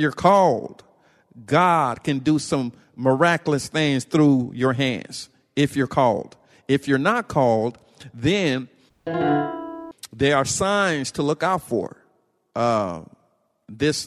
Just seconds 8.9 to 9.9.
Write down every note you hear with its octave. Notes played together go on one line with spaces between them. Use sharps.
E3
F4
D3
E4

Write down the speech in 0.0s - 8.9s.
you're called, God can do some miraculous things through your hands if you're called. If you're not called, then